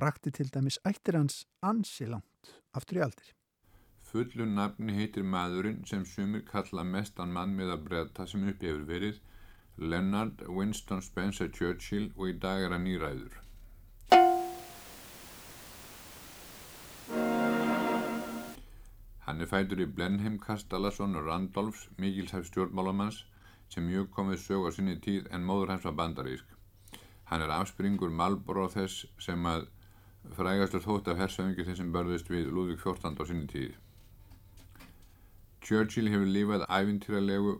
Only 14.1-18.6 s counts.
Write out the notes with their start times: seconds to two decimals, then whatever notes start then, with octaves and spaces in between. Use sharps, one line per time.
14.12 F4 F5 F#5
17.09 D#3 F#3 A#3 C4 D#4 F5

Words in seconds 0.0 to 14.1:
rakti til dæmis ættir hans ansi langt aftur í aldir. Fullu nafni heitir maðurinn sem sumir kalla mestan mann með að breyta sem upp hefur verið Leonard Winston Spencer Churchill og í dag er hann nýræður.